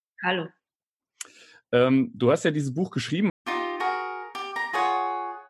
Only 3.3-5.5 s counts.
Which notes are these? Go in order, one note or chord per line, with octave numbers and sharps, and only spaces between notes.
D#4 F4 G4
F#4 G#4 A#4 A#5
G4
A#5
F4 G#4 C#5 F#5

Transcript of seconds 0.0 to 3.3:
Hallo. Ähm, du hast ja dieses Buch geschrieben.